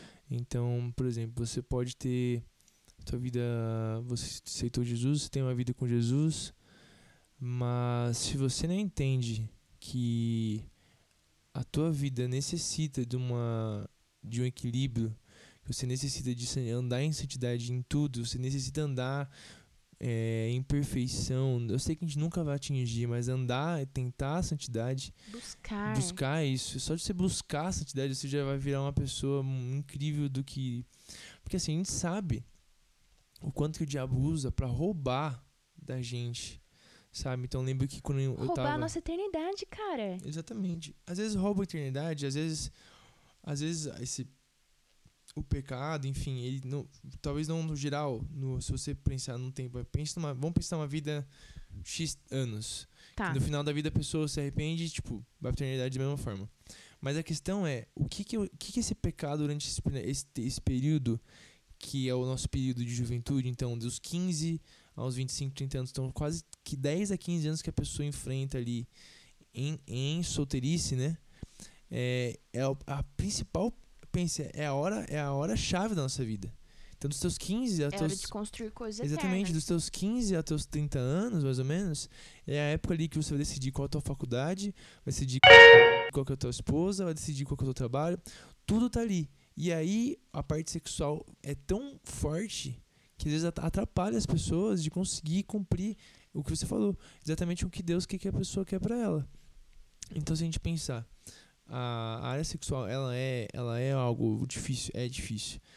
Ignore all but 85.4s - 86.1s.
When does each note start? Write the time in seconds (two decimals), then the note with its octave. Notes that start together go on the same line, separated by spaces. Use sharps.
85.44 F#5
85.47 C#5
85.50 A#4
85.53 A#5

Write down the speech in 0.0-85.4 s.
Então, por exemplo, você pode ter sua vida. Você aceitou Jesus, você tem uma vida com Jesus. Mas se você não entende que a tua vida necessita de uma de um equilíbrio, você necessita de andar em santidade em tudo, você necessita andar é, em perfeição. Eu sei que a gente nunca vai atingir, mas andar, tentar a santidade, Buscar. buscar isso. Só de você buscar a santidade, você já vai virar uma pessoa incrível do que. Porque assim, a gente sabe o quanto que o diabo usa para roubar da gente. Sabe? Então lembro que quando eu Roubar tava. a nossa eternidade, cara. Exatamente. Às vezes rouba a eternidade, às vezes. Às vezes esse. O pecado, enfim, ele não, talvez não no geral, no, se você pensar num tempo, pensa numa, vamos pensar uma vida X anos. Tá. No final da vida a pessoa se arrepende, tipo, vai pra eternidade da mesma forma. Mas a questão é, o que que, o que, que esse pecado durante esse, esse, esse período, que é o nosso período de juventude, então dos 15 aos 25, 30 anos, então quase que 10 a 15 anos que a pessoa enfrenta ali em, em solteirice, né? É, é a, a principal, pense, é a hora, é a hora chave da nossa vida. Então dos teus 15 a É teus de construir coisas Exatamente, eternas. dos teus 15 aos teus 30 anos, mais ou menos, é a época ali que você vai decidir qual é a tua faculdade, vai decidir